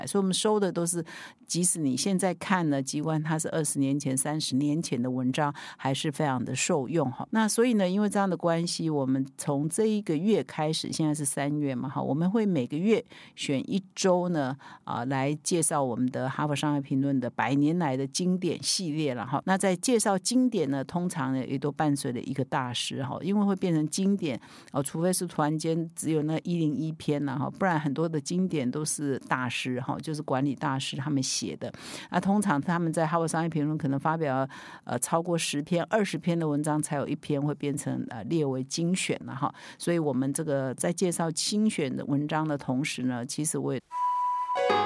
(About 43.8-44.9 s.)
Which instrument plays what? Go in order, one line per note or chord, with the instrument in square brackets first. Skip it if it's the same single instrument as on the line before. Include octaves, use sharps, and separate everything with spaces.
[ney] B5
[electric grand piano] B4 C#5 F#5
[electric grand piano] G#2 [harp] G#4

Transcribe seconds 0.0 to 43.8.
所以我们收的都是，即使你现在看呢，机关它是二十年前、三十年前的文章，还是非常的受用哈。那所以呢，因为这样的关系，我们从这一个月开始，现在是三月嘛，哈，我们会每个月选一。周呢啊，来介绍我们的《哈佛商业评论》的百年来的经典系列了哈。那在介绍经典呢，通常呢也都伴随了一个大师哈，因为会变成经典哦，除非是突然间只有那一零一篇了哈，不然很多的经典都是大师哈，就是管理大师他们写的。那通常他们在《哈佛商业评论》可能发表呃超过十篇、二十篇的文章，才有一篇会变成呃列为精选了哈。所以我们这个在介绍精选的文章的同时呢，其实我也。